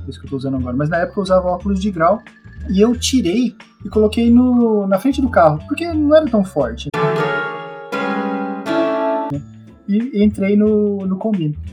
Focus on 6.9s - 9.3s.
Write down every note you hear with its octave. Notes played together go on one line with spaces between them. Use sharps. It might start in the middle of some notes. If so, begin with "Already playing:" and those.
D3 E3 F#3 A3 A4
G#4 A#4 C#5
G3 G#3 C#4 B4
A3 C#4 D4 E4